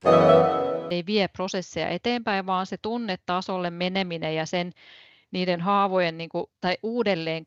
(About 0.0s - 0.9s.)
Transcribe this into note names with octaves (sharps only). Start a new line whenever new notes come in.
F#2 C#3 E3 B3 D#5
E5
D#5
E5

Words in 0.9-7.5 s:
ei vie prosesseja eteenpäin, vaan se tunnetasolle meneminen ja sen niiden haavojen niin kuin, tai uudelleen